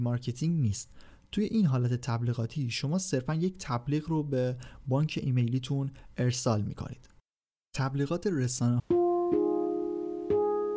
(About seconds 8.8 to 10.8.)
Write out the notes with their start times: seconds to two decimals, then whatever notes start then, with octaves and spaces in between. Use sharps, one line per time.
8.90 F4
9.32 D#4 G#4
10.30 G#4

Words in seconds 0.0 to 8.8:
marketing نیست. توی این حالت تبلیغاتی شما صرفا یک تبلیغ رو به بانک ایمیلیتون ارسال می‌کنید. تبلیغات رسانه